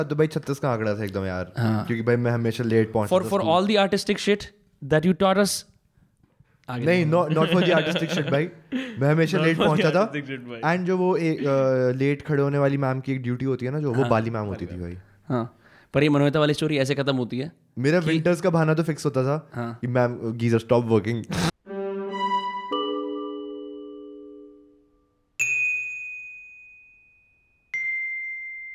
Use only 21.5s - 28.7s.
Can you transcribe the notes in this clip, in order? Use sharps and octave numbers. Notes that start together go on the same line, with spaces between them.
G3
B5
D4 G#4 B4 D6 F#7
D#7 E7
C7